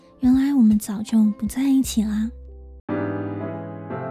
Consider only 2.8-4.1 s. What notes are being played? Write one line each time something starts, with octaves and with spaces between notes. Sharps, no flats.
G#2 E3 G3 B3 D4
E3 G#3 C#4 E4 G#4
C3 F3 A3 C4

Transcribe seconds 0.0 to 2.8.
原来我们早就不在一起啦。